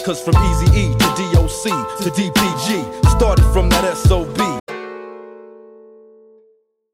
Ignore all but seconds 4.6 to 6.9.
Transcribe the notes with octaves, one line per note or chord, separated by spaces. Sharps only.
A3 F#4 G#4 A#4 C5 D5